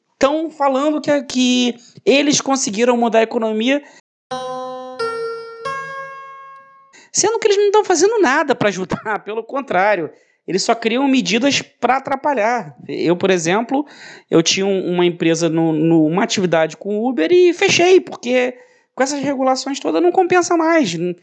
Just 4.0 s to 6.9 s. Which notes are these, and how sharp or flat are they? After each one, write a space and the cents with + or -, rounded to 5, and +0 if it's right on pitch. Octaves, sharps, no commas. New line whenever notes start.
C4 -40
A#4 -30
C#5 -35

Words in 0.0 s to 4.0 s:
estão falando que, que eles conseguiram mudar a economia,